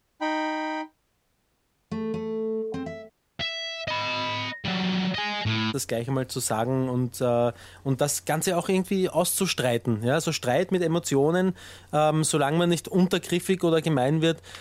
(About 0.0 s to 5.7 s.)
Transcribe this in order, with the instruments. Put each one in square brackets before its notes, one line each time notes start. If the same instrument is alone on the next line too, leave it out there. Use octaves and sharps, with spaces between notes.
[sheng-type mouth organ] D#4 G5 B5
[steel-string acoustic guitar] A3
A3
C4
E5
[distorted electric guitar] E5
D#5 B5
F#3 G3
D#5 G#5
A2